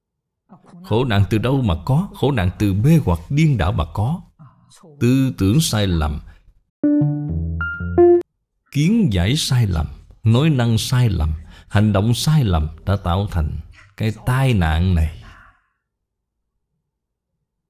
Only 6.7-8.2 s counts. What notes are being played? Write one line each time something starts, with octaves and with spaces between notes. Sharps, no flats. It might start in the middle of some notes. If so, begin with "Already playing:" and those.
D4
D3
E2
F6
F2
F4